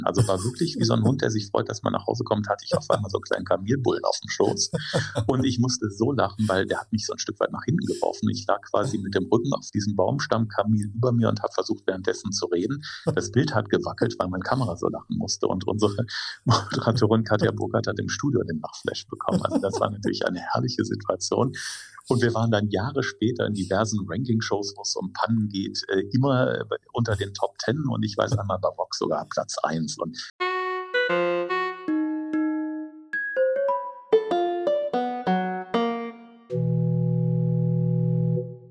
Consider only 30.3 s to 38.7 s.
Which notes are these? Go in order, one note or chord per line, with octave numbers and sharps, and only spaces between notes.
F#4
B4
F3
F#4
D#4
D#4
G#6
C5
C#5
B5
A4
F4
D5
B3
F#3
A#3
B2 E3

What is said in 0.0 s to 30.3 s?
Also war wirklich wie so ein Hund, der sich freut, dass man nach Hause kommt, hatte ich auf einmal so einen kleinen Kamelbullen auf dem Schoß und ich musste so lachen, weil der hat mich so ein Stück weit nach hinten geworfen. Ich lag quasi mit dem Rücken auf diesem Baumstamm Kamel über mir und habe versucht währenddessen zu reden. Das Bild hat gewackelt, weil meine Kamera so lachen musste und unsere Moderatorin Katja Burkhardt hat im Studio den Nachflash bekommen. Also das war natürlich eine herrliche Situation. Und wir waren dann Jahre später in diversen Ranking-Shows, wo es um Pannen geht, äh, immer unter den Top Ten und ich weiß einmal bei Vox sogar Platz eins Und,